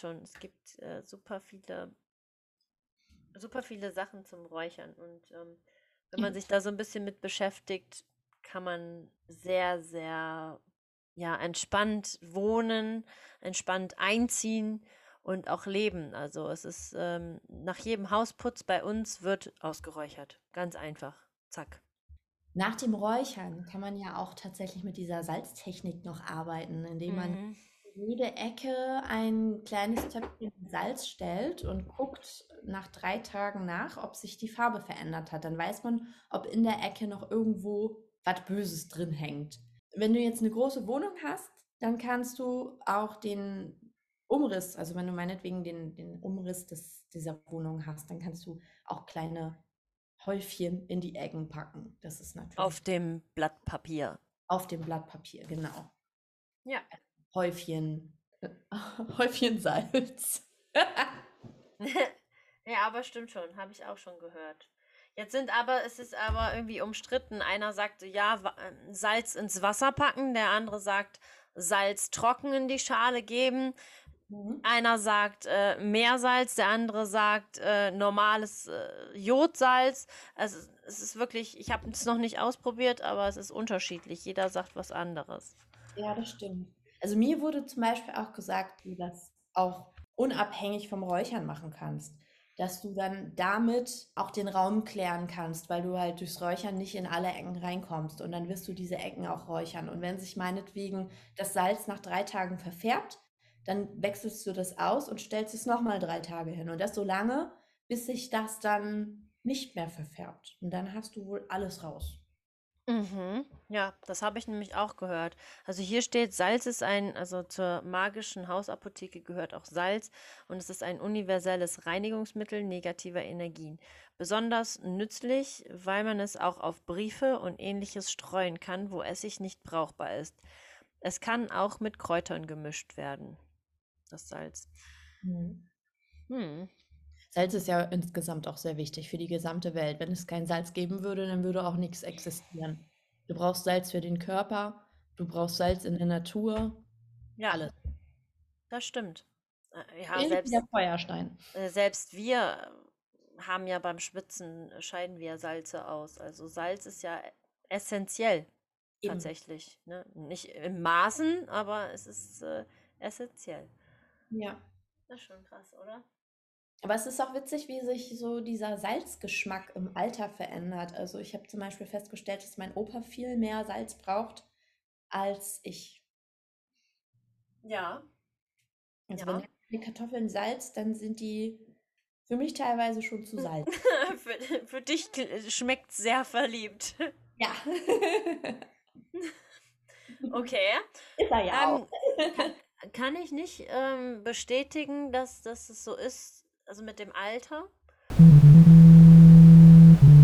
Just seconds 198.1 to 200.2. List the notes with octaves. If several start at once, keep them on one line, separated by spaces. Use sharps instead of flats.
E3
D3
D3
E3
E3
C#3
D3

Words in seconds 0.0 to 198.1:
schon. Es gibt äh, super viele, super viele Sachen zum Räuchern. Und ähm, wenn man sich da so ein bisschen mit beschäftigt, kann man sehr, sehr ja, entspannt wohnen, entspannt einziehen und auch leben. Also es ist ähm, nach jedem Hausputz bei uns wird ausgeräuchert. Ganz einfach. Zack. Nach dem Räuchern kann man ja auch tatsächlich mit dieser Salztechnik noch arbeiten, indem man Mhm. in jede Ecke ein kleines Töpfchen Salz stellt und guckt nach drei Tagen nach, ob sich die Farbe verändert hat. Dann weiß man, ob in der Ecke noch irgendwo was Böses drin hängt. Wenn du jetzt eine große Wohnung hast, dann kannst du auch den Umriss, also wenn du meinetwegen den, den Umriss des, dieser Wohnung hast, dann kannst du auch kleine Häufchen in die Ecken packen. Das ist natürlich Auf dem Blatt Papier. auf dem Blatt Papier, genau. Ja. Häufchen, Häufchen Salz. ja, aber stimmt schon, habe ich auch schon gehört. Jetzt sind aber, es ist aber irgendwie umstritten. Einer sagt, ja, ähm, Salz ins Wasser packen, der andere sagt, Salz trocken in die Schale geben. Mhm. Einer sagt äh, Meersalz, der andere sagt äh, normales äh, Jodsalz. Also es ist wirklich, ich habe es noch nicht ausprobiert, aber es ist unterschiedlich. Jeder sagt was anderes. Ja, das stimmt. Also mir wurde zum Beispiel auch gesagt, wie du das auch unabhängig vom Räuchern machen kannst. Dass du dann damit auch den Raum klären kannst, weil du halt durchs Räuchern nicht in alle Ecken reinkommst. Und dann wirst du diese Ecken auch räuchern. Und wenn sich meinetwegen das Salz nach drei Tagen verfärbt, dann wechselst du das aus und stellst es nochmal drei Tage hin. Und das so lange, bis sich das dann nicht mehr verfärbt. Und dann hast du wohl alles raus. Mhm. Ja, das habe ich nämlich auch gehört. Also hier steht, Salz ist ein, also zur magischen Hausapotheke gehört auch Salz und es ist ein universelles Reinigungsmittel negativer Energien. Besonders nützlich, weil man es auch auf Briefe und ähnliches streuen kann, wo Essig nicht brauchbar ist. Es kann auch mit Kräutern gemischt werden, das Salz. Mhm. Hm. Salz ist ja insgesamt auch sehr wichtig für die gesamte Welt. Wenn es kein Salz geben würde, dann würde auch nichts existieren. Du brauchst Salz für den Körper, du brauchst Salz in der Natur, Ja, alles. das stimmt. Äh, Ja, Ähnlich selbst, der Feuerstein. äh, selbst wir haben ja beim Schwitzen, äh, scheiden wir Salze aus. Also Salz ist ja essentiell Eben. tatsächlich. Ne? Nicht in Maßen, aber es ist äh, essentiell. Ja. Das ist schon krass, oder? Aber es ist auch witzig, wie sich so dieser Salzgeschmack im Alter verändert. Also ich habe zum Beispiel festgestellt, dass mein Opa viel mehr Salz braucht als ich. Ja. Also Ja. wenn die Kartoffeln salzt, dann sind die für mich teilweise schon zu salzig. für, für dich schmeckt sehr verliebt. Ja. Okay. Ist er ja. Ähm, kann, kann ich nicht ähm, bestätigen, dass, dass es so ist, also mit dem Alter.